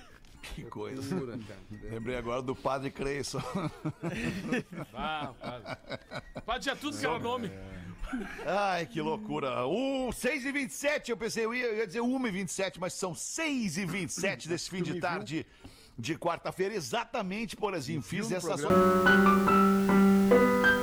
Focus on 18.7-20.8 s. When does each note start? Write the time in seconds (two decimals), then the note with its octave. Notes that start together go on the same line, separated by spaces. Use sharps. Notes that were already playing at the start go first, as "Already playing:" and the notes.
Already playing: G2 F#3
19.06 G3 F#6
19.26 D6
19.47 G3 E6
19.89 G3
20.31 B3
20.64 G6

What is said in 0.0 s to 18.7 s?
Que coisa. loucura, cara. Lembrei agora do padre Creyson. Ah, padre. Padre tinha tudo que era nome. Ai, que loucura. O 6 e 27 eu pensei, eu ia, eu ia dizer 1 e 27 mas são 6 e 27 desse fim de tarde de quarta-feira, exatamente, Porazinho. Fiz essa programa.